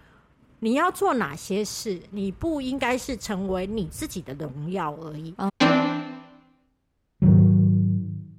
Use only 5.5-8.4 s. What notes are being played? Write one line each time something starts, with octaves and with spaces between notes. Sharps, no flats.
E3 C4 D4
G#2 D#3 F#3